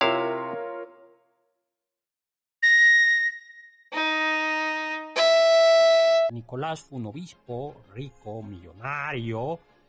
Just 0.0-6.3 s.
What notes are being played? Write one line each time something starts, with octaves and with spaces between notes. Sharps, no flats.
C3 E4 F4 A#4 C#5 F5
A#6
D#4
E5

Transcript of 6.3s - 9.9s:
Nicolás fue un obispo rico, millonario,